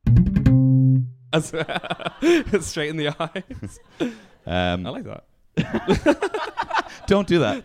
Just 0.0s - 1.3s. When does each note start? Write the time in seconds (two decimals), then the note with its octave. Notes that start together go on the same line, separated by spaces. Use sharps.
0.07 A#2
0.16 F3
0.26 G3
0.36 C#3
0.46 C3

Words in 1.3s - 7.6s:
As straight in the eyes. Um, I like that. Don't do that.